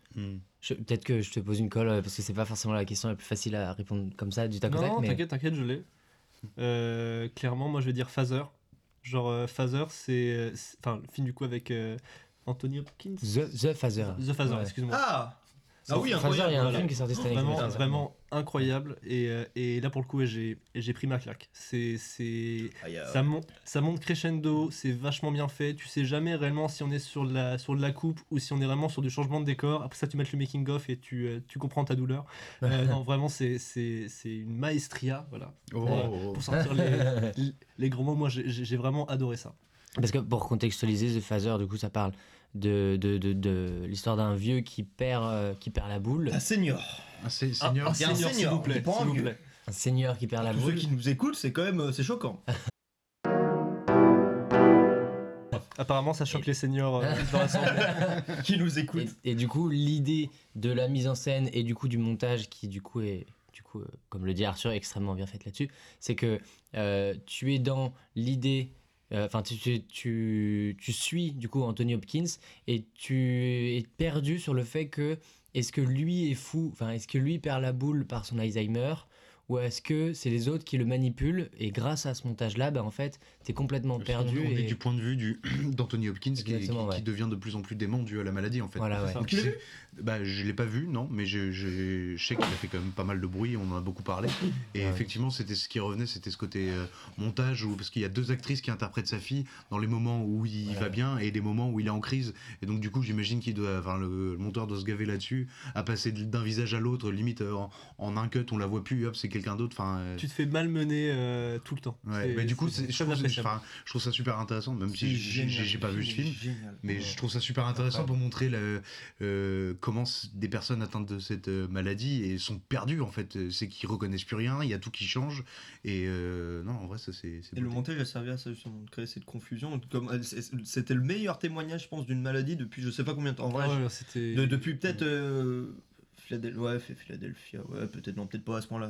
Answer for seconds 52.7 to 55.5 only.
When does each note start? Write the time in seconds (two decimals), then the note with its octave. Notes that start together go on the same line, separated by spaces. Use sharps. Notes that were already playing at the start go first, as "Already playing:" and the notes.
53.25 D#3 F#3 A#3
53.88 B2 G3 B3 E4
54.51 B2 G3 B3 E4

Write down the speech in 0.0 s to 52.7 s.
Hmm. Peut-être que je te pose une colle parce que c'est pas forcément la question la plus facile à répondre comme ça du tac au tac. Non, mais... t'inquiète, t'inquiète, je l'ai. Euh, clairement, moi je vais dire Phaser. Genre, euh, Phaser, c'est. Enfin, le film du coup avec euh, Anthony Hopkins. The, The Phaser. The Phaser, Ouais. excuse-moi. Ah Ah oui, Phaser, il y a un incroyable. film qui est sorti cette année. Vraiment, incroyable. Et, euh, et là, pour le coup, j'ai j'ai pris ma claque. C'est. c'est- Ah, il y a- Ça monte, ça monte crescendo, c'est vachement bien fait. Tu sais jamais réellement si on est sur de la, sur de la coupe ou si on est vraiment sur du changement de décor. Après ça, tu mets le making of et tu, euh, tu comprends ta douleur. Euh, non, vraiment, c'est c'est- c'est une maestria. Voilà. Oh. Pour sortir les, les- les gros mots, moi j'ai vraiment adoré ça. Parce que pour contextualiser, The Phaser, du coup, ça parle de, de, de, de l'histoire d'un vieux qui perd, euh, qui perd la boule. Un senior. Un seigneur. un seigneur, s'il vous plaît. s'il un vous vieux. plaît. Un seigneur qui perd la Tous ceux boule. qui nous écoutent, c'est quand même euh, c'est choquant.